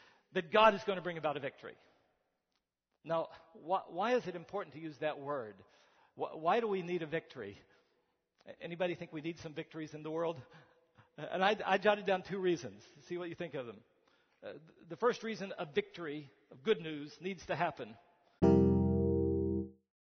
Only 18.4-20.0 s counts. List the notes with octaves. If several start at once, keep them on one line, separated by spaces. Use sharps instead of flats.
F2 C3 G3 E4 G4 A#4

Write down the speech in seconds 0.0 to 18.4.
that God is going to bring about a victory. Now, why is it important to use that word? Why do we need a victory? Anybody think we need some victories in the world? And I, I jotted down two reasons. See what you think of them. Uh, the first reason a victory of good news needs to happen